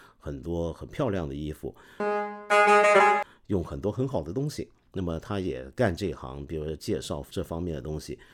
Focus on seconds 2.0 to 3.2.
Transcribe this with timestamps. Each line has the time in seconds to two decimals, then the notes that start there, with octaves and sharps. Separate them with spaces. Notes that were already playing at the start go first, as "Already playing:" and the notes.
Already playing: G#3
2.50 G#3
2.67 G#3
2.83 G#3
2.94 G3
2.99 G#3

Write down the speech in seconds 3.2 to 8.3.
用很多很好的东西。那么他也干这一行，比如说介绍这方面的东西。